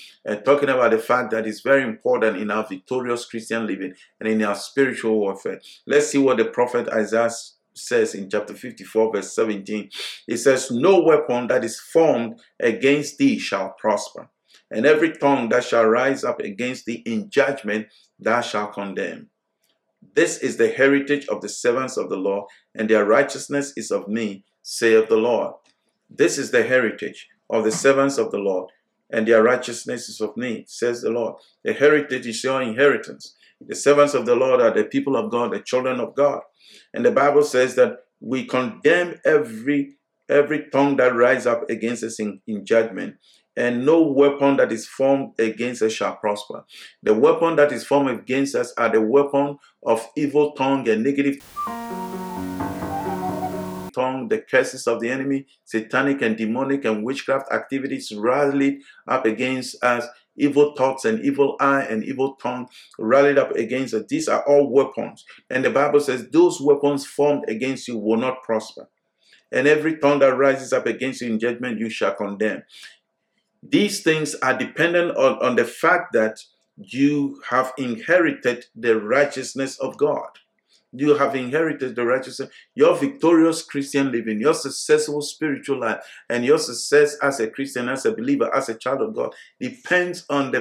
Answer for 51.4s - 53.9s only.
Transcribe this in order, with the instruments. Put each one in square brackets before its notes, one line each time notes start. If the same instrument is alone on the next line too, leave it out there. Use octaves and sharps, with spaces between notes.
[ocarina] D6
[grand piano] A#3 [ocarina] C6
[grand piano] F#3
[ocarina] A#5
[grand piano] F#3
[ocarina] A5
[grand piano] F#2
[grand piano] G1 [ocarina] A5
[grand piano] G1
[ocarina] G5
A5
[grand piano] F#3 [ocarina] G5
[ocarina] F#5
[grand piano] G1 [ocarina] D#5
[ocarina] F#5
[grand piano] F#3 [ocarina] D#5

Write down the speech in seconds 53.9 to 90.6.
tongue, the curses of the enemy, satanic and demonic and witchcraft activities rallied up against us, evil thoughts and evil eye and evil tongue rallied up against us. These are all weapons. And the Bible says those weapons formed against you will not prosper. And every tongue that rises up against you in judgment, you shall condemn. These things are dependent on, on the fact that you have inherited the righteousness of God. You have inherited the righteousness, your victorious Christian living, your successful spiritual life, and your success as a Christian, as a believer, as a child of God depends on the